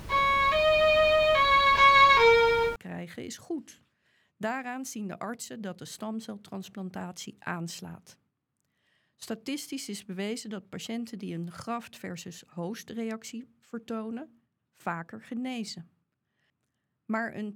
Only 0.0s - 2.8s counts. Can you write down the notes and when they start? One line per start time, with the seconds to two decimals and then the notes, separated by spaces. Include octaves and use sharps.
0.10 C#5
0.52 D#5
1.34 C#5
1.76 C#5
2.18 A#4